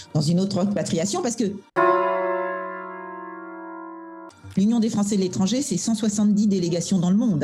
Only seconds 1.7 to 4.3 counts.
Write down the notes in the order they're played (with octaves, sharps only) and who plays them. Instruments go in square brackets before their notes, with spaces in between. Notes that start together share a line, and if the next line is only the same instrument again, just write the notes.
[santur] F#3 E4 F4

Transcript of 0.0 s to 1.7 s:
dans une autre expatriation parce que